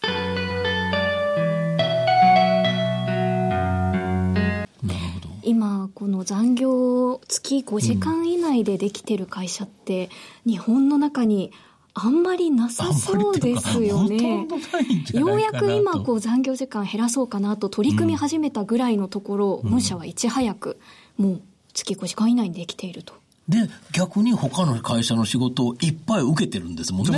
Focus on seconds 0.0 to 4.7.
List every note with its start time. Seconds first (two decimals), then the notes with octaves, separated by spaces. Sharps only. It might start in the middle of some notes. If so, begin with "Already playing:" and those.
0.04 A4
0.07 F#2 B4
0.37 B4
0.50 F#2
0.65 A4
0.93 G#3 D5
1.37 E3
1.79 B2 E5
2.07 F#5
2.22 F#3
2.36 E5
2.65 B2 E5
3.08 F#3
3.51 F#2
3.94 F#2
4.36 G#3